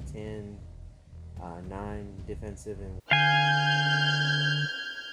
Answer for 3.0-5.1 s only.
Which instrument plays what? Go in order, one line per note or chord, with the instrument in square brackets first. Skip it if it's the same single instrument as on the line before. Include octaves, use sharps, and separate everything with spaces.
[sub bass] D3 [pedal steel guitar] F5 G#5 [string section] F6 G6 G#6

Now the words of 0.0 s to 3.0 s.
10, 9 defensive and